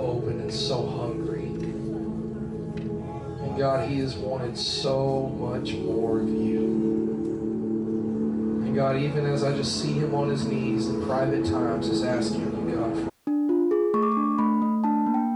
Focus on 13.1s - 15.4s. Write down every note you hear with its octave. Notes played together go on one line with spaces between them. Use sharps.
D4
F4
G#4
A3 C#6
D6
C#6
D4
A3 B5
A3
D4 A5
A#3
G5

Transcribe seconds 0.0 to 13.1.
open and so hungry. And God, he has wanted so much more of you. And God, even as I just see him on his knees in private times, just asking you, God, for